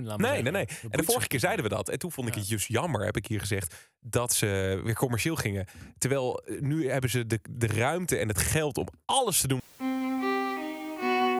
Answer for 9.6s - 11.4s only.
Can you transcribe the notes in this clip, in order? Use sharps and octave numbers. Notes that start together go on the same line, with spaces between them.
C4
G4
D#4
B3 F#4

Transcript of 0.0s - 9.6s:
Laat Nee, nee, nee. Dat En de vorige keer zeiden we dat. En toen vond ik het juist jammer, heb ik hier gezegd, dat ze weer commercieel gingen. Terwijl eh, nu hebben ze de, de ruimte en het geld om alles te doen